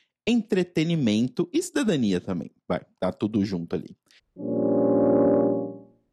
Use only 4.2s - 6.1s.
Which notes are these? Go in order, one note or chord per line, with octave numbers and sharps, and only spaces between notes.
A#2 F3 G3 C#4 D4